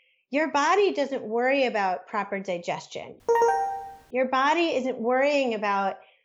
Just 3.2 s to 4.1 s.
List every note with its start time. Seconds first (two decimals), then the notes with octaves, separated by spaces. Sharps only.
3.29 A#4
3.35 A#5
3.42 A#4
3.48 G5